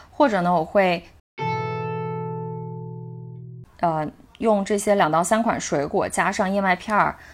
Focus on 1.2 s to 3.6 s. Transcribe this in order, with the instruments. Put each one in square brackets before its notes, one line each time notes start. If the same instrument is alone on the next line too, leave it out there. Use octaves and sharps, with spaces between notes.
[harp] G#2 B2 E3 [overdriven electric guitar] A4